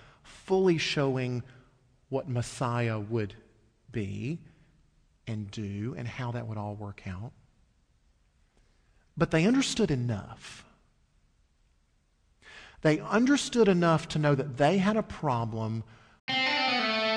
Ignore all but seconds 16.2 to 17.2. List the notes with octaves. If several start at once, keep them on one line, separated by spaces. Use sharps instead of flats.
C4
D4
C4
B3
A3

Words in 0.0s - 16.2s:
fully showing what Messiah would be and do and how that would all work out. But they understood enough. They understood enough to know that they had a problem